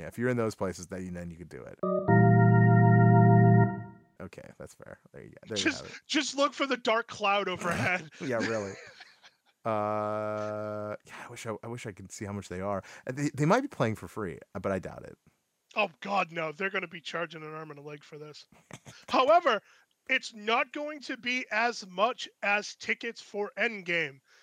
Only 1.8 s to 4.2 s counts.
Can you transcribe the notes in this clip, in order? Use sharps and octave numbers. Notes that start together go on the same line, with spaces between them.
F#3 D5 D#5
A#2 E3 G3 F5 A#5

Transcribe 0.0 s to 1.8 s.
If you're in those places, then you then you could do it.